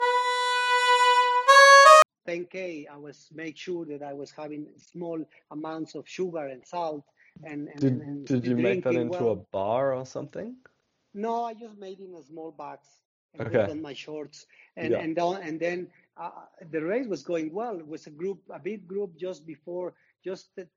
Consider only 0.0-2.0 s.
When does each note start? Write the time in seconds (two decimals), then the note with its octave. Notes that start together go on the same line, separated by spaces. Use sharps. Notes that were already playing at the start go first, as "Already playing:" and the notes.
0.01 B4
1.48 C#5
1.85 D#5